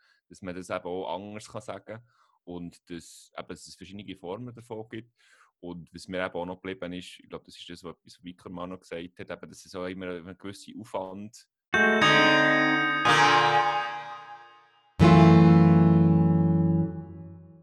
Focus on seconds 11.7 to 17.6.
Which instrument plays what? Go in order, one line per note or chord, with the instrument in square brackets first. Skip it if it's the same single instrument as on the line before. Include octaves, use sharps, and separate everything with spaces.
[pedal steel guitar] G#3 A3 F#4 [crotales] G6
[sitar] D3 [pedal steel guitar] C4 D#4 [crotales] D#6 G#6 C#7
[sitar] A#2 D3 A#3 [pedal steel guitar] G#5 [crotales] D#6
[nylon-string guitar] F#2 E3 A3 F4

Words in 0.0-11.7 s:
Dass man das eben auch anders kann sagen und dass, eben, dass es verschiedene Formen davon gibt. Und was mir eben auch noch geblieben ist, ich glaube, das ist das, was Wickermann noch gesagt hat, eben, dass es auch immer ein gewisser Aufwand,